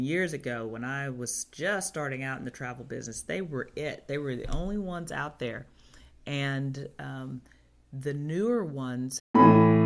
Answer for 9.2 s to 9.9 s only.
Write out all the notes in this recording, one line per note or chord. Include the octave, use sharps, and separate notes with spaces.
A2 E3 B5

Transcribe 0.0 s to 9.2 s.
years ago, when I was just starting out in the travel business, they were it. They were the only ones out there, and um, the newer ones